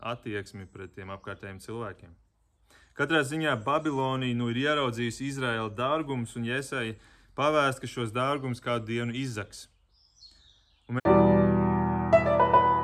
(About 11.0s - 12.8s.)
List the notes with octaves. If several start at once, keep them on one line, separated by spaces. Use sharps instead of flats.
E2 B2 G3 D5
E5
D5
B4
B4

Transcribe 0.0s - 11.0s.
attieksmi pret tiem apkārtējiem cilvēkiem. Katrā ziņā Babilonija nu ir ieraudzījusi Izraēla dārgumus, un Jēzai pavēst, ka šos dārgumus kādu dienu izzaks. Un